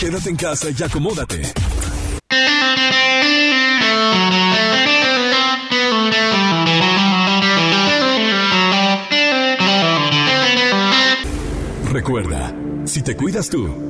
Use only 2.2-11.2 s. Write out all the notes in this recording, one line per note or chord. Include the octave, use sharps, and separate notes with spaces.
C4
D4
C4
C4
C4
D4
C4
B3
A3
F#3
F#3
A3
C4
D4
C4
B3
C4
B3
A3
A3
G3
E3
E3
F#3
G3
F#3
G3
G3
E3
G3
D4
C4
A3
G3
F#3
G3
D4
C4
F#3
G3
E3
D3
D3
C4
B3
B3
G3
C4